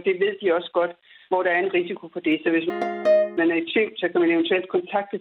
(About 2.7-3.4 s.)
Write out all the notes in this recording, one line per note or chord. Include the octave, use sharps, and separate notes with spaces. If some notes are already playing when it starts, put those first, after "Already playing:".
Already playing: G#3 F4
F5
D#5